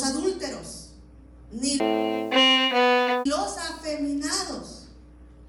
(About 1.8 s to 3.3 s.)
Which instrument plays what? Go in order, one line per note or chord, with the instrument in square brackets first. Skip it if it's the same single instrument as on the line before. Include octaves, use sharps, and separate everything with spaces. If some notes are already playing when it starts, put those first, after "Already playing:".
Already playing: [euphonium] A2 [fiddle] C4
[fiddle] C4
B3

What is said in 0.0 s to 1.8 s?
adúlteros, ni